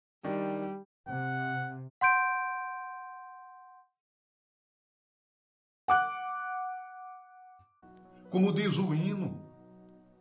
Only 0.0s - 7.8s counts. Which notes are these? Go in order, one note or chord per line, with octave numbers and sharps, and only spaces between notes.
D#3 G3 D4
C3 F#5
F#5 C6 G6 D7
F#5 D6 F#6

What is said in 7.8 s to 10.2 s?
Como diz o hino,